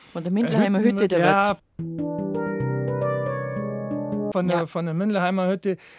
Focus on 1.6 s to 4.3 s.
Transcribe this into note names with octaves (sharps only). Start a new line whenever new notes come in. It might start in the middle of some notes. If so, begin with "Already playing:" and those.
E3
D4
G3
A#4
G3
C3
B4
D5
C#5
G#3
D4
G#3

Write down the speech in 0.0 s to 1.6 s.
Von der Mindleheimer äh, Hütte, der Ja, wird.